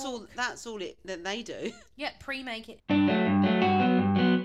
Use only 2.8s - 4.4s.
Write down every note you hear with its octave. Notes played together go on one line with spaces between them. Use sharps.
G2 D4
F#3 A3
G2
F#3 A3
G2 F#4
F#3 B3
G2
F#3 B3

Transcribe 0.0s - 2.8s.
all. That's all it that they do. Yeah, pre-make it